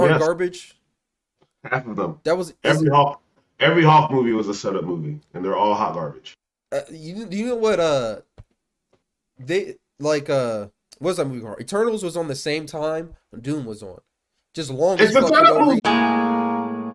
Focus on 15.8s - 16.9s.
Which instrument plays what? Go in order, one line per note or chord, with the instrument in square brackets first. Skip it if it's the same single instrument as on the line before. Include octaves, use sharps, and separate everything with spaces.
[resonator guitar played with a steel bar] A2 G#3 G#4 [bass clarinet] A#3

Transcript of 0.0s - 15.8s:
aren't Yes, garbage? half of them. That was Every Hawk, every Hawk movie was a setup movie, and they're all hot garbage. Uh, you do you know what? Uh, they like uh, what's that movie called? Eternals was on the same time Dune was on. Just long It's a fuck for no movie.